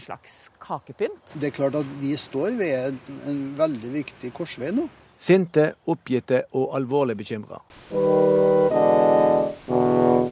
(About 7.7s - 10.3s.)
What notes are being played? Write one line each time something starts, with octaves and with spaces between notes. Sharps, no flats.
D#3 G3 B4
B2 D3 E3 G#3 D4 D#5
E2 B2 D3